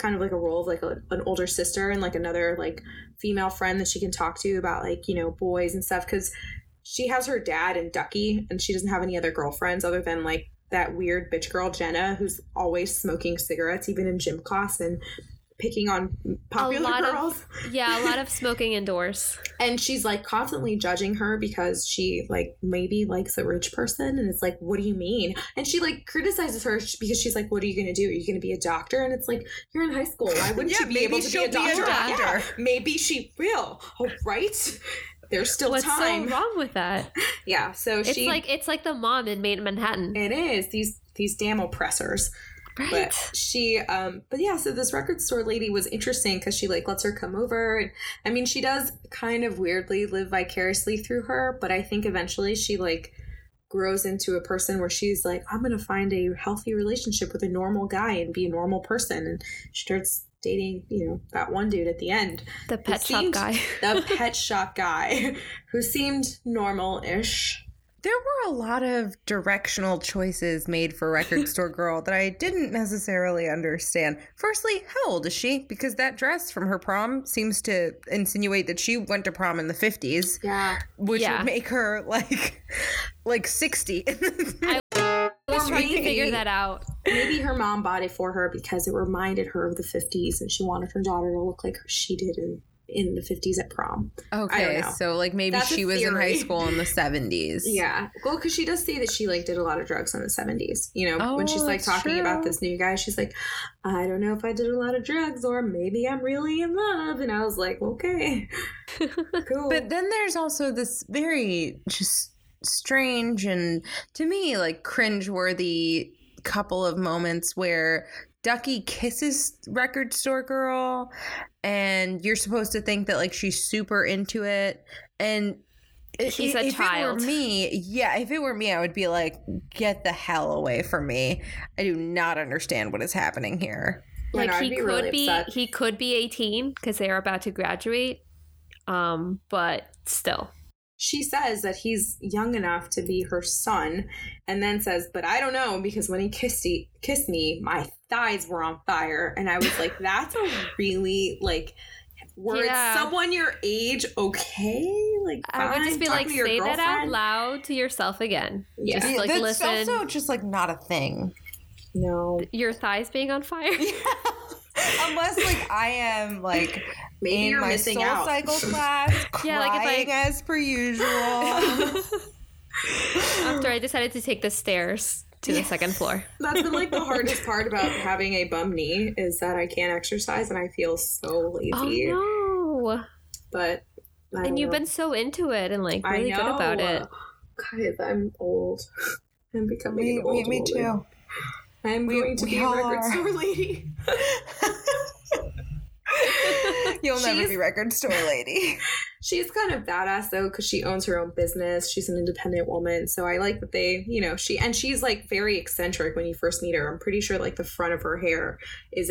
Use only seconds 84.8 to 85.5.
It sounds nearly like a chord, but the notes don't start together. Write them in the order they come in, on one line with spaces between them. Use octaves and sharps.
A4 G#3 G#4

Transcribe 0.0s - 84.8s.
kind of like a role of like a, an older sister and like another like female friend that she can talk to about like, you know, boys and stuff because she has her dad and Ducky and she doesn't have any other girlfriends other than like that weird bitch girl Jenna who's always smoking cigarettes even in gym class and picking on popular lot of- girls. Yeah, a lot of smoking indoors. and she's like constantly judging her because she like maybe likes a rich person and it's like what do you mean? And she like criticizes her because she's like what are you going to do? Are you going to be a doctor? And it's like you're in high school. Why wouldn't Yeah, you be maybe able to be she'll a be a doctor, doctor. Yeah, maybe she will. Oh, right? There's still What's time. so wrong with that? yeah so It's she like it's like the mom in Maid in Manhattan. it is. These these damn oppressors Right. but she um but yeah so this record store lady was interesting because she like lets her come over and i mean she does kind of weirdly live vicariously through her but i think eventually she like grows into a person where she's like i'm gonna find a healthy relationship with a normal guy and be a normal person and she starts dating you know that one dude at the end the pet shop seemed- guy. the pet shop guy who seemed normal-ish There were a lot of directional choices made for Record Store Girl that I didn't necessarily understand. Firstly, how old is she? Because that dress from her prom seems to insinuate that she went to prom in the 50s, yeah which Yeah. would make her like like 60. I